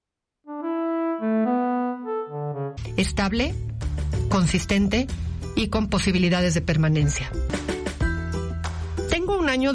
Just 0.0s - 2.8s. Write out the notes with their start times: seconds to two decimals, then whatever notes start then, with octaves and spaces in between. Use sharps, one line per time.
0.47 D4
0.62 E4
1.21 A3
1.46 B3
2.04 A4
2.29 D3
2.54 C#3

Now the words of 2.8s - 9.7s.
estable, consistente y con posibilidades de permanencia. Año